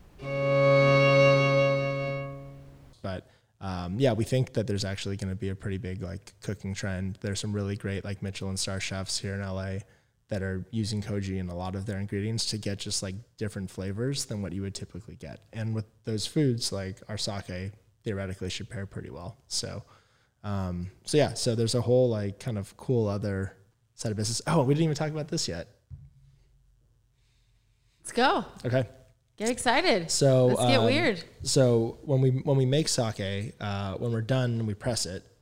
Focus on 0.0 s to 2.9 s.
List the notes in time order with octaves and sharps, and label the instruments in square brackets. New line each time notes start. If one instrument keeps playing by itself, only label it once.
[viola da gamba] C#3 C#5